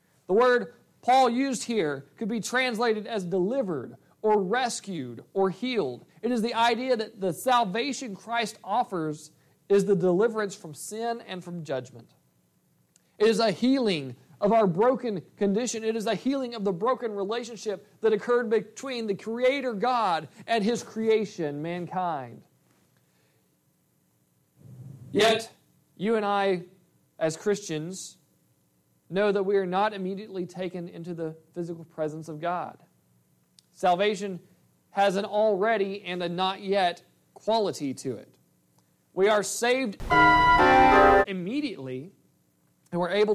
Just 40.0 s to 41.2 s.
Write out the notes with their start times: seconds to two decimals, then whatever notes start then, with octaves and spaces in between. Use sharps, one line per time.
40.11 D#3 G#4 F5 B5 F6
40.58 C4 D4 F#4 G5 A5
40.92 G4 G#4 A#4 C5 D5 F5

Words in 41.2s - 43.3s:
immediately, and we're able